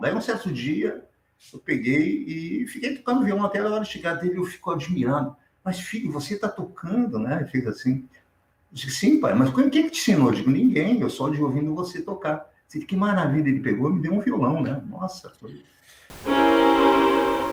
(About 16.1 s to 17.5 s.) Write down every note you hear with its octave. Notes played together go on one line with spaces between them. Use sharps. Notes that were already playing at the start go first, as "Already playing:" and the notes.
C4 C#4 E4 G4 A#4 C5